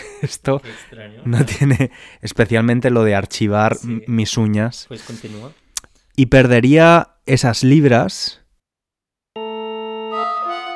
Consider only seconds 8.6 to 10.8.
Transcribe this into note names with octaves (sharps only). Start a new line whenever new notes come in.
A3 A4 A#5
E5 F5 D#6
F4 F#5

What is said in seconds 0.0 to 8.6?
esto extraño. no tiene especialmente lo de archivar Sí. mis uñas Pues continúa. y perdería esas libras,